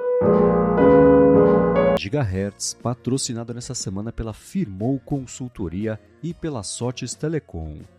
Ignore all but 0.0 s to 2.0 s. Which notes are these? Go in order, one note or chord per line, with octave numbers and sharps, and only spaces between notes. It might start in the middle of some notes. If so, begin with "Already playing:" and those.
Already playing: B4
A#1 A#2 G#3
D#2 C#3 G#3 B4
A#1 A#2 G#3
C#5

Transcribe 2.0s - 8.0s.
Gigahertz, patrocinado nessa semana pela Firmou Consultoria e pela Sotes Telecom.